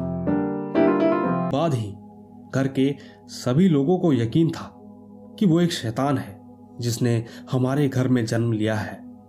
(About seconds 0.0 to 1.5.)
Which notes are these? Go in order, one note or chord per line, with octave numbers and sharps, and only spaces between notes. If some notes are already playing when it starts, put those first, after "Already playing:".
Already playing: F2 C3
D3 G3 A#3 D4
D3 G3 A#3 D4 E4 G4
F4
E4
F4
C3 F3 C4